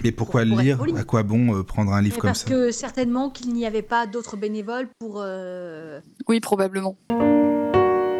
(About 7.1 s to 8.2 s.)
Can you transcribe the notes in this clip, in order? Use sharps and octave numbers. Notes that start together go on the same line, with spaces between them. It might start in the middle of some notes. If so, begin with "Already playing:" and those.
Already playing: A#3
D4
F#4